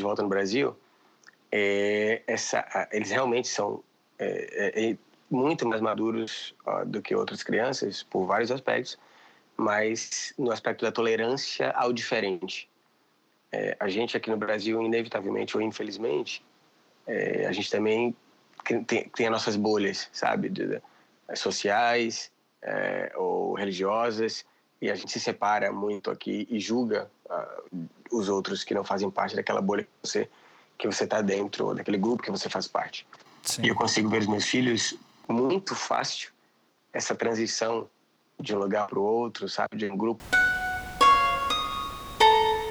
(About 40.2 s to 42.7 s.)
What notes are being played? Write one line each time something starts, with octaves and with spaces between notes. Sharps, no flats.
F#5
C#5 F5
D#6
A4 A#5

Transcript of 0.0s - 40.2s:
volta no Brasil, é essa, eles realmente são é, é, é muito mais maduros ó, do que outras crianças por vários aspectos, mas no aspecto da tolerância ao diferente. É, a gente aqui no Brasil, inevitavelmente ou infelizmente, a gente também tem, tem as nossas bolhas, sabe, de, de, sociais ou religiosas, e a gente se separa muito aqui e julga uh, os outros que não fazem parte daquela bolha que você que você está dentro, ou daquele grupo que você faz parte. Sim. E eu consigo ver os meus filhos muito fácil essa transição de um lugar para o outro, sabe, de um grupo